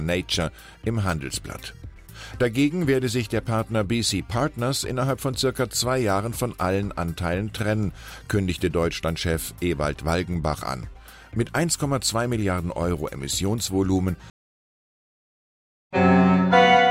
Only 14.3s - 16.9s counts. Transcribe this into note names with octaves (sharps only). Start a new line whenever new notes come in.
F#2 C3 F#3
B3 F#4 B4 F5 F#5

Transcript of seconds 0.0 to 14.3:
Nature im Handelsblatt. Dagegen werde sich der Partner BC Partners innerhalb von circa zwei Jahren von allen Anteilen trennen, kündigte Deutschlandchef Ewald Walgenbach an. Mit 1,2 Milliarden Euro Emissionsvolumen